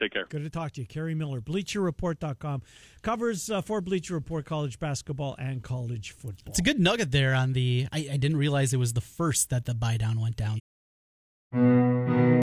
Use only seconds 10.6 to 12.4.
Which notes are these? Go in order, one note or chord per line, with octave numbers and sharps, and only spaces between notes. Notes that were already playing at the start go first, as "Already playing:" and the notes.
B2
B2 D#3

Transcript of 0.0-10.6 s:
Take care. Good to talk to you. Kerry Miller, BleacherReport.com. Covers uh, for Bleacher Report college basketball and college football. It's a good nugget there on the. I, I didn't realize it was the first that the buy down went down.